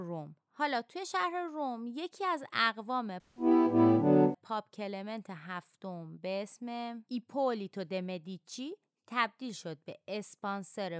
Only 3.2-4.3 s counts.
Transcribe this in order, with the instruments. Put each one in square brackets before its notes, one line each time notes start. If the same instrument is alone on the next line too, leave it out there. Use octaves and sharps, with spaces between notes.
[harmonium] B3 E4 G4
A2 G3 B3 E4 G4
D3 F#3 B3 D4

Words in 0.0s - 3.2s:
روم. حالا توی شهر روم یکی از اقوام